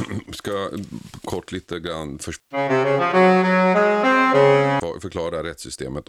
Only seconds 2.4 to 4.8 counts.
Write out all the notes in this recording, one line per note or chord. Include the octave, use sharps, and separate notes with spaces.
C#3
C3
C#3
F3
F#3
F#3
G#3
C4
C#3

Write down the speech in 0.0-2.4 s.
ska kort lite grann